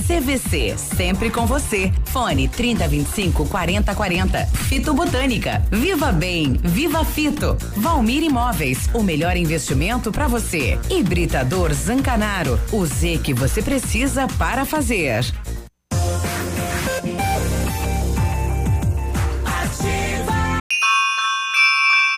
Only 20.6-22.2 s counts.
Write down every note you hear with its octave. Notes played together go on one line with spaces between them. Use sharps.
D#7 F7
C#6 E6 G6 D#7 F7
C#6 E6 G6
D6 G6 D7 E7
D6 G6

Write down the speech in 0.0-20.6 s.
CVC. Sempre com você. Fone 3025 4040. Fito Botânica. Viva Bem. Viva Fito. Valmir Imóveis. O melhor investimento para você. Hibridador Zancanaro. O Z que você precisa para fazer.